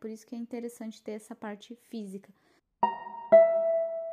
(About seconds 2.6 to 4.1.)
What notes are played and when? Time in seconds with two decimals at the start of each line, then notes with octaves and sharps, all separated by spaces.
2.83 A#5
3.32 E5